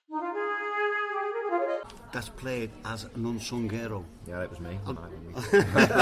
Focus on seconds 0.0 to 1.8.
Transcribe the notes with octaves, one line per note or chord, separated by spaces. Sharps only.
D#4
F4
G#4
G4
G#4
A#4
G#4
F4
C#5
D#5